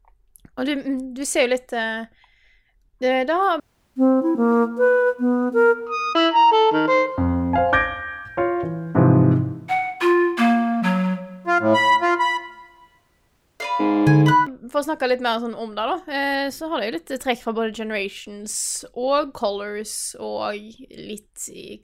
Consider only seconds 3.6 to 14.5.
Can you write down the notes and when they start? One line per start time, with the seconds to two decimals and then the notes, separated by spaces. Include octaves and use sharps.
3.98 C4
4.23 E4
4.37 A#3
4.78 B4
5.20 B3
5.53 A#4
5.89 D#6
6.15 E4
6.34 A#5
6.52 A4
6.72 D#3
6.88 C5
7.18 F2
7.53 C5 F5 G#5
7.73 D6 G6 G#6 A#6 D7
8.37 F4 C#5
8.63 E3
8.95 G#2 C3 E3 F3
9.69 F#5
10.01 F4
10.38 A#3
10.83 F#3
11.47 F4
11.61 A2
11.74 B5
12.02 F4
12.19 B5
13.60 B4 D5 F5
13.79 G#2
14.07 D3 G#5
14.26 B5 F#6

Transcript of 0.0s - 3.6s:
Og du, du ser jo litt eh, det, da,